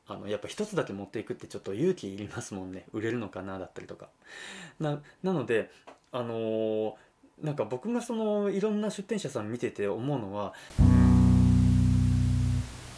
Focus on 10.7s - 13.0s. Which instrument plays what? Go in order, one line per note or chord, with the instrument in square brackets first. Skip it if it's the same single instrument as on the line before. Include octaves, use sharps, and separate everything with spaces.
[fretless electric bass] B1 F#2 B2